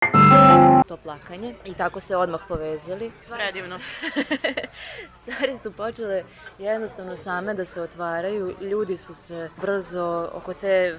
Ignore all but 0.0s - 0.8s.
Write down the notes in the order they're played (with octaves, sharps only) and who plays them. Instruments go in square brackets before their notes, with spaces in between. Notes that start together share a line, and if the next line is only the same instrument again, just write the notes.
[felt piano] C7
[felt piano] D2 G2 [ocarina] E6
[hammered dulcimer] C4 C#5
F3 G#5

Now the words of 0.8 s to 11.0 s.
to plakanje i tako se odmah povezali. Predivno. Stvari su počele jednostavno same da se otvaraju. Ljudi su se brzo oko te